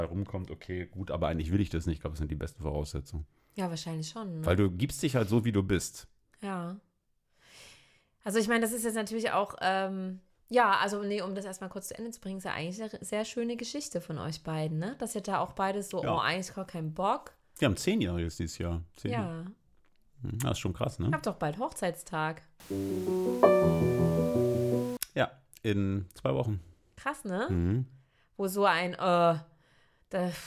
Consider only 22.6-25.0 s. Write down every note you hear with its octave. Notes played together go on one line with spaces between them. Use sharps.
G2
F#3
F#3
B3
F#3 D5
E2
B2
E2
B3
B2
B2
B3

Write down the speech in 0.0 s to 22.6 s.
rumkommt, okay, gut, aber eigentlich will ich das nicht. Ich glaube, das sind die besten Voraussetzungen. Ja, wahrscheinlich schon. Ne? Weil du gibst dich halt so, wie du bist. Ja. Also ich meine, das ist jetzt natürlich auch, ähm, ja, also nee, um das erstmal kurz zu Ende zu bringen, ist ja eigentlich eine sehr schöne Geschichte von euch beiden, ne? Dass ihr da auch beides so, Ja. oh, eigentlich gar keinen Bock. Wir haben zehnjähriges dieses Jahr. Zehn Jahre. Ja. Hm, Das ist schon krass, ne? Habt doch bald Hochzeitstag.